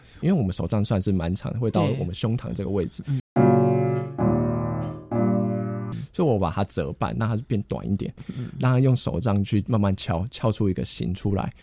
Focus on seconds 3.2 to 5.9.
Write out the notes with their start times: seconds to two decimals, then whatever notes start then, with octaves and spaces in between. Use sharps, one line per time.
3.36 A#2 C#3 F#3
4.18 G#1 D#2 A#2
5.11 G2 A#2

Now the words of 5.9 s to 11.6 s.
所以我把它折半，让它变短一点，让它用手杖去慢慢敲，敲出一个形出来。